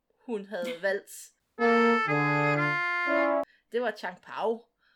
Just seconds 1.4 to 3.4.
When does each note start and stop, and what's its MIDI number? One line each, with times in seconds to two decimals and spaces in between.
1.60 1.93 58
1.60 2.03 69
2.07 2.71 50
2.07 2.53 68
2.56 3.34 65
3.07 3.40 61
3.07 3.40 64
3.07 3.40 74